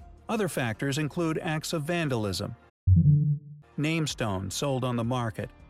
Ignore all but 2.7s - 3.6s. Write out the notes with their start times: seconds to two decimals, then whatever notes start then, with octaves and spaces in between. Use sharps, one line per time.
2.87 F#2
2.96 E3
3.05 D3